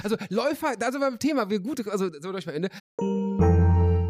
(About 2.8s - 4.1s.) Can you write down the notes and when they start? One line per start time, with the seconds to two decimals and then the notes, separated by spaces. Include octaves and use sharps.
2.99 G3 A#4
3.39 F2 E3 A4 G5 A#5